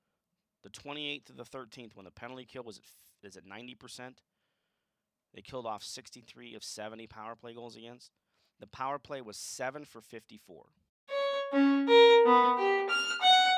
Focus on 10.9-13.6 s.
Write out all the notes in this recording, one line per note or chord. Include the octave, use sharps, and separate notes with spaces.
C#5
C#4
A#4
B3
G4
F6
F#5